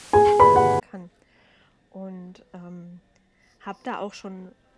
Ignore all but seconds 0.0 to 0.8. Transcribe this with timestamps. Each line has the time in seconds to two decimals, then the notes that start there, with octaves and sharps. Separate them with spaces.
0.13 G#4 G#5
0.40 B4 B5
0.56 F#5